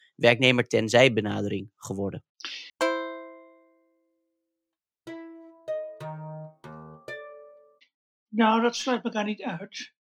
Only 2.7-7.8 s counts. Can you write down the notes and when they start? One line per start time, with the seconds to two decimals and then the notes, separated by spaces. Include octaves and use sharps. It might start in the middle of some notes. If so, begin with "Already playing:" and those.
2.81 E4 C5
5.07 E4
5.68 D#5
6.01 D#3
6.64 D#2
7.08 D5